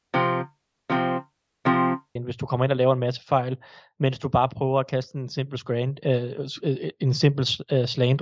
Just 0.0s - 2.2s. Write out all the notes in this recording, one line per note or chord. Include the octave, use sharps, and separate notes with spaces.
C3 F3 C4
C3 F3 C4
C3 F3 C4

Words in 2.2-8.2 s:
end hvis du kommer ind og laver en masse fejl, mens du bare prøver at kaste en simpel screen, øh, øh, en simpel øh, slant